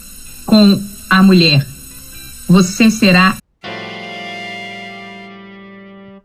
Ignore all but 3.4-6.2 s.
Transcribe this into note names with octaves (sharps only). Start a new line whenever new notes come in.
A2 F3 G3 F#4 F5